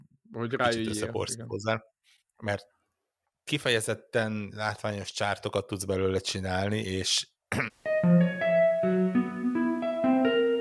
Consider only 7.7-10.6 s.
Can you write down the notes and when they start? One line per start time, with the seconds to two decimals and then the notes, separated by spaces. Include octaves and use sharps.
7.86 D#5
8.03 F3
8.21 C#5
8.41 E5
8.83 F#3
9.15 B3
9.55 E4
9.82 E5
10.04 C4
10.25 A#4